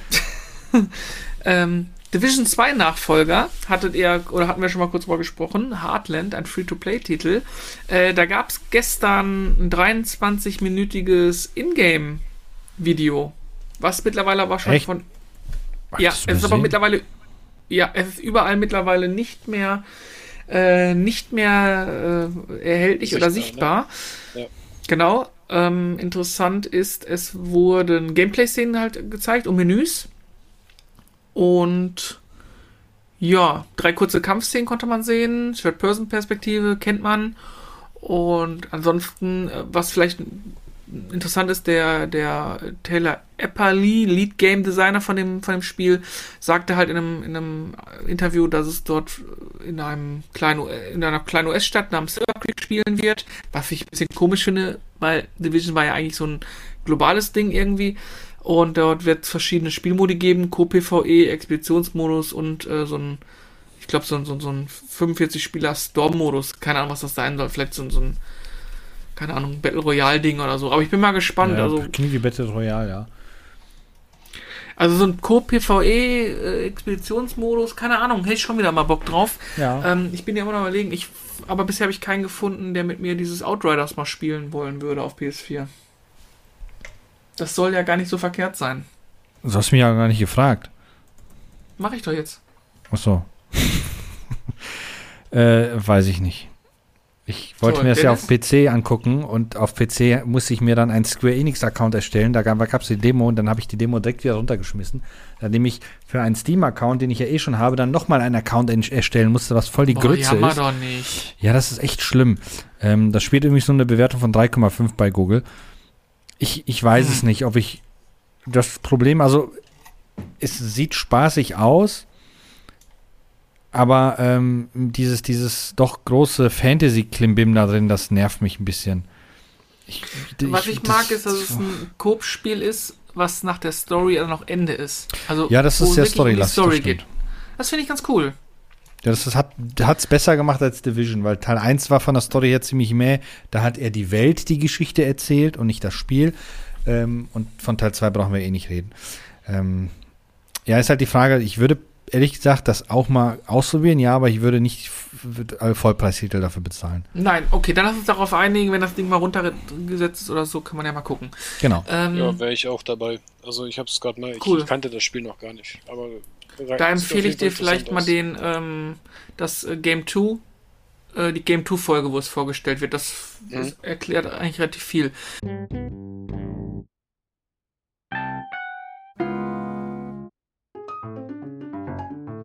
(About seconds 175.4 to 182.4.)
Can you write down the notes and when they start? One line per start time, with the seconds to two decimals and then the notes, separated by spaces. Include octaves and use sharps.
175.43 G#2 G3
175.71 C2 G2 G#3 B3
175.92 G2
176.29 A1 G2
178.12 C2 G5 A5
178.53 F#5
179.20 C#2 G#3 B3 F4
180.75 G#4
180.88 D#6
181.03 A2
181.16 C4
181.29 D4
181.42 C#3
181.61 D4
181.73 G2
181.87 F#1
181.99 G#5
182.10 D3
182.27 A2